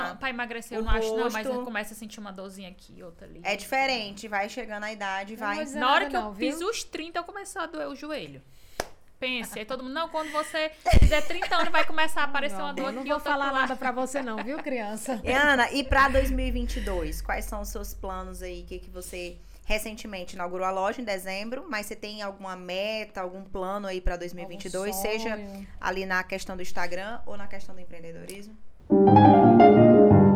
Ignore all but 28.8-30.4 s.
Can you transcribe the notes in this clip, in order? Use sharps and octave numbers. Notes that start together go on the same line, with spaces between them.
G3 D4
G#2 G5
G#5
G3 D4 F5 G5
A#2 F5
G#3 D4 F5
A#2 D#5
G#3 D4
G2